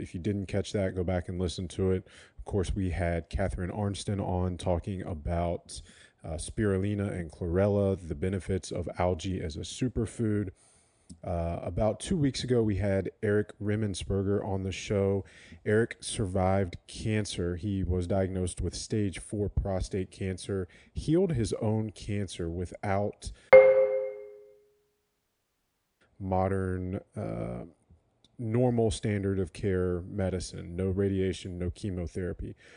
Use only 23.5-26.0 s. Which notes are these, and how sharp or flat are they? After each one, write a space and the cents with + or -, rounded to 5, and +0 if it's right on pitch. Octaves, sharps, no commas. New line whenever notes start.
G#4 +0 C5 +0